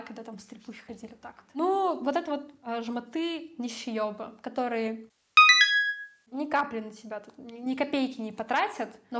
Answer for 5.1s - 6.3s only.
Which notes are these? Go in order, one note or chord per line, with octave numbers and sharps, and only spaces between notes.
D#6
B6
G#6